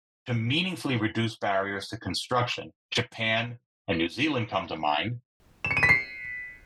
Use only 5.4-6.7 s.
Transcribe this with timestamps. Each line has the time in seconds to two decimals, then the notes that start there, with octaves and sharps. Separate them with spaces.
5.64 E7
5.71 C#7
5.77 D#7
5.83 B6
5.89 C7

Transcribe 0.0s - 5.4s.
to meaningfully reduce barriers to construction. Japan and New Zealand come to mind.